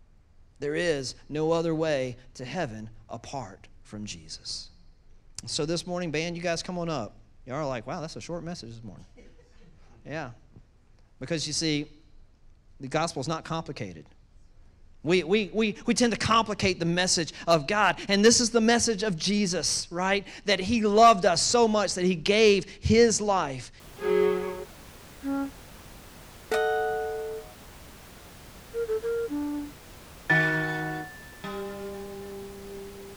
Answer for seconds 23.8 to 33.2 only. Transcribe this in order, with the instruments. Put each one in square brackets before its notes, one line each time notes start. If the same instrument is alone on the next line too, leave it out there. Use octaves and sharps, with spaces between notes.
[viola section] F#3 G#4
[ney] C#4
[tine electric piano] A4 [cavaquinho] D#5 F#5
[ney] A#4
A4
A#4
D4
[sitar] D#3 F#4 [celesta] A6
[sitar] G3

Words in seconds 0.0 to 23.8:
There is no other way to heaven apart from Jesus. So this morning, band, you guys come on up. Y'all are like, wow, that's a short message this morning. Yeah. Because you see, the gospel is not complicated. We, we, we, we tend to complicate the message of God. And this is the message of Jesus, right? That He loved us so much that He gave His life.